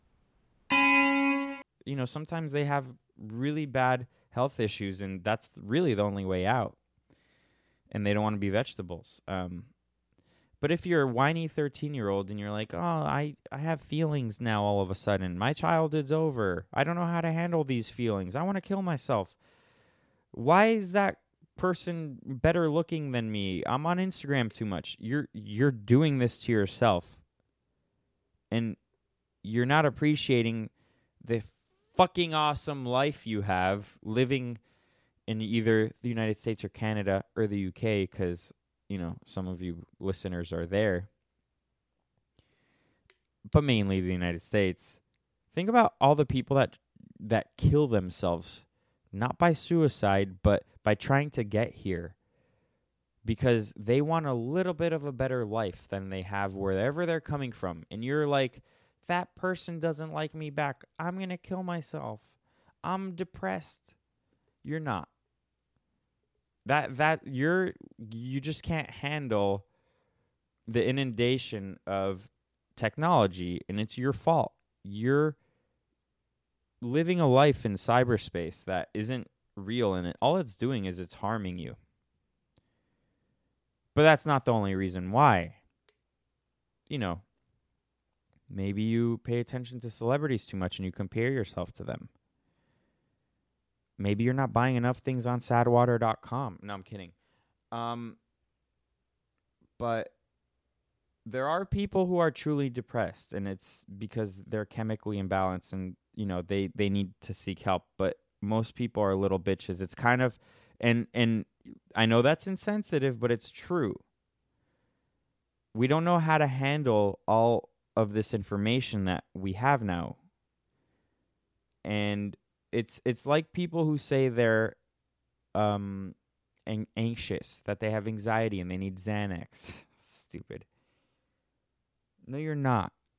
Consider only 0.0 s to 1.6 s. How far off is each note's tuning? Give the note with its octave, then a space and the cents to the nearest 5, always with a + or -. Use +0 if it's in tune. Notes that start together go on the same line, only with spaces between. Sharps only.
C#4 -5 B5 +35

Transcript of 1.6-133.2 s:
you know, sometimes they have really bad health issues, and that's really the only way out. And they don't want to be vegetables. Um, but if you're a whiny 13 year old and you're like, oh, I, I have feelings now all of a sudden, my childhood's over. I don't know how to handle these feelings. I want to kill myself. Why is that person better looking than me? I'm on Instagram too much. You're you're doing this to yourself. And you're not appreciating the fucking awesome life you have living in either the United States or Canada or the UK because, you know, some of you listeners are there, but mainly the United States. Think about all the people that that kill themselves not by suicide but by trying to get here because they want a little bit of a better life than they have wherever they're coming from and you're like that person doesn't like me back. I'm going to kill myself. I'm depressed. You're not. That that you're you just can't handle the inundation of technology and it's your fault. You're living a life in cyberspace that isn't real and it all it's doing is it's harming you. But that's not the only reason why. You know, Maybe you pay attention to celebrities too much and you compare yourself to them. Maybe you're not buying enough things on sadwater.com. No, I'm kidding. Um, but there are people who are truly depressed and it's because they're chemically imbalanced and you know they they need to seek help but most people are little bitches it's kind of and and i know that's insensitive but it's true we don't know how to handle all of this information that we have now. And it's it's like people who say they're um an- anxious, that they have anxiety and they need Xanax. Stupid. No, you're not.